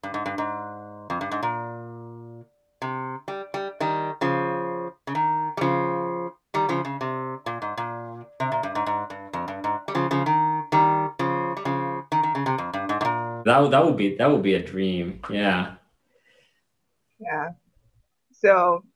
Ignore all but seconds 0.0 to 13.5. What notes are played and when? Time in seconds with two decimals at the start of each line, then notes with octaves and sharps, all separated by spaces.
0.03 G2
0.14 G#2
0.26 G2
0.38 G#2
1.10 F2
1.21 G2
1.31 G#2
1.43 A#2
2.82 C3
3.28 G3
3.54 G3
3.80 D#3 G3
4.21 C#3 F3
5.07 C#3
5.15 D#3
5.57 G3
5.61 C#3 F3
6.54 D#3 G3
6.69 C#3 F3
6.85 C#3
7.01 C3
7.46 A#2
7.62 G#2
7.77 A#2
8.40 C3
8.52 A#2
8.63 G2
8.75 G#2
8.86 G#2
9.10 G2
9.33 F2
9.48 G2
9.64 G#2
9.88 G3
9.95 C#3 F3
10.11 C#3 F3
10.26 D#3
10.72 D#3 G3
11.19 C#3 F3
11.57 G3
11.65 C#3 F3
12.12 D#3
12.23 D#3
12.35 C#3
12.46 C3
12.58 F2
12.73 G2
12.89 G#2
13.01 G#2
13.05 A#2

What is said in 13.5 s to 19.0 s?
that that would be that would be a dream. Yeah. Yeah. So